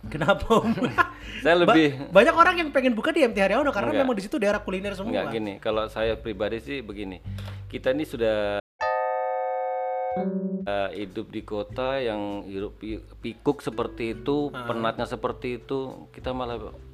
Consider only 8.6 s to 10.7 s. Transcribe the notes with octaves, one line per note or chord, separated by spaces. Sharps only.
C5 D#5 F#5 A5
F#3 G3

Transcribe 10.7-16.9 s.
hidup di kota yang hidup pi- pikuk seperti itu, Ah. penatnya seperti itu, kita malah